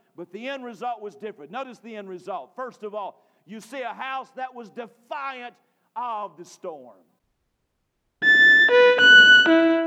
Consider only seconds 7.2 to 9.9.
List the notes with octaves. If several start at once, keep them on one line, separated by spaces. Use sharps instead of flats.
A6
B4
F#6
E4